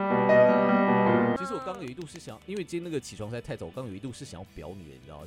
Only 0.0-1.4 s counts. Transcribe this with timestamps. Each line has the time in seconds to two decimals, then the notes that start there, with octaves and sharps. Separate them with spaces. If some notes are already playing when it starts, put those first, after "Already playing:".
Already playing: G3
0.10 B2
0.29 B2 D#5
0.49 G3
0.69 G3
0.88 B2
1.06 A#2